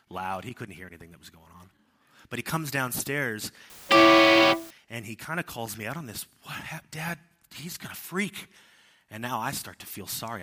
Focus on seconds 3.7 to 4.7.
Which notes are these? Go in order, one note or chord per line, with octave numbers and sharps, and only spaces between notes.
B3 E4 G4 C#5 D6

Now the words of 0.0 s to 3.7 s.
loud. He couldn't hear anything that was going on. But he comes downstairs